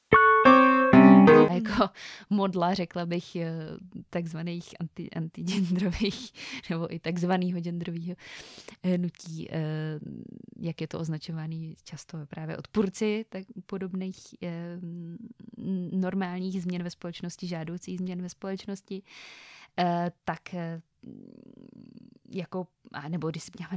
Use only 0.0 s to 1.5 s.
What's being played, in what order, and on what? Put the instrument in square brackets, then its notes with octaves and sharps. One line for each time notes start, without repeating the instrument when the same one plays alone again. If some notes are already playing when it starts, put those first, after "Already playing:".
[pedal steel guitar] A4 C#6 F#6
[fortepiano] C4 D6 [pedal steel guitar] C5 C#5 C#6
[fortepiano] C3 [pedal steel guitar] G3 C#4
[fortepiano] D#3 G#3 [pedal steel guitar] B3 D#4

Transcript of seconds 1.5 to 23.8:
mm. jako modla, řekla bych, eh, takzvaných anti, antigendrových nebo i takzvaného genderového nutí, jak je to označovaný často právě odpůrci tak podobných normálních změn ve společnosti, žádoucích změn ve společnosti, tak jako, nebo když podíváme